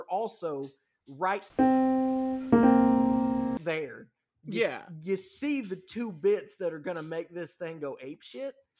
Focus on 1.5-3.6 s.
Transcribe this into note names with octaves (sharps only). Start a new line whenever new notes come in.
C4
A#3
C4